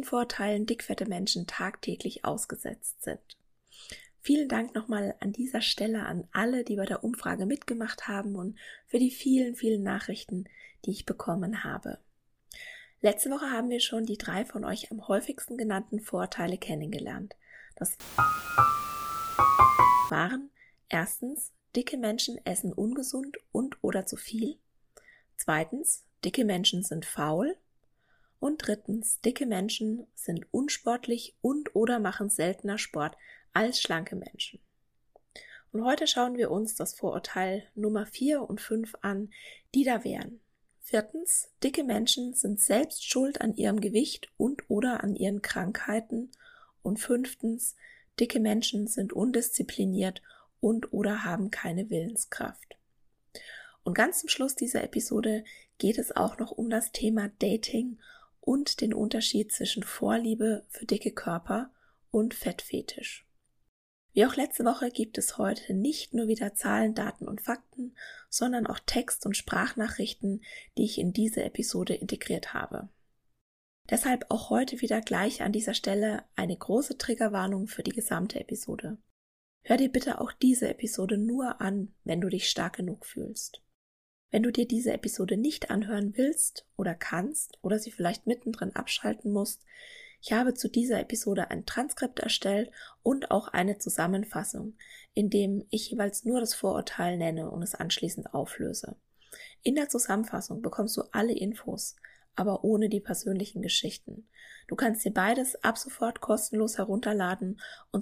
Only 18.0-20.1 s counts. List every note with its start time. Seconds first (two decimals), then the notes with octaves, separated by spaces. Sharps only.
18.18 D#6 F6
18.58 D6 E6
19.39 C#6 D#6
19.59 C6 D6
19.79 B5 C#6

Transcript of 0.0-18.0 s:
Vorurteilen dickfette Menschen tagtäglich ausgesetzt sind. Vielen Dank nochmal an dieser Stelle an alle, die bei der Umfrage mitgemacht haben und für die vielen, vielen Nachrichten, die ich bekommen habe. Letzte Woche haben wir schon die drei von euch am häufigsten genannten Vorteile kennengelernt. Das